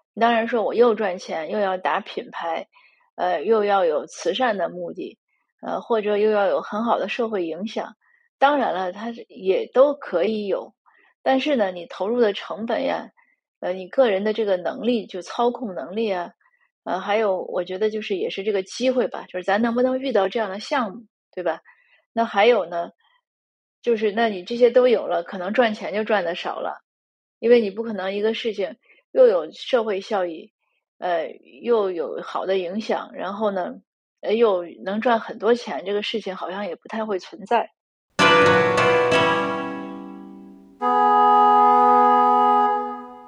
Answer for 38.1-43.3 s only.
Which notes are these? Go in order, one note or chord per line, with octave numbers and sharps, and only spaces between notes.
D4 E4 F4 G4 A#4 B4
A#2 F#3
B2 B3 E4 F4 G4
G3 C#4 E4
B3 G#4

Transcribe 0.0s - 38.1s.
当然说我又赚钱，又要打品牌，呃，又要有慈善的目的，呃，或者又要有很好的社会影响。当然了，它也都可以有，但是呢，你投入的成本呀，呃，你个人的这个能力，就操控能力啊，呃，还有我觉得就是也是这个机会吧，就是咱能不能遇到这样的项目，对吧？那还有呢，就是那你这些都有了，可能赚钱就赚的少了，因为你不可能一个事情又有社会效益，呃，又有好的影响，然后呢，呃，又能赚很多钱，这个事情好像也不太会存在。